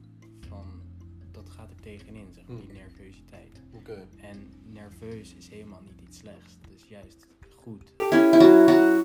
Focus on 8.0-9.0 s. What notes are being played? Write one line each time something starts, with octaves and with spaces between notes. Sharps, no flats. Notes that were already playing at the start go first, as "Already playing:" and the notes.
Already playing: G4 A4
C#4 E4
E4
F#3 F#4
F#3 F#4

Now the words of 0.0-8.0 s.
van dat gaat er tegenin, zeg maar, die Hmm. nervositeit. Oké, En nerveus is helemaal niet iets slechts. Het is juist goed.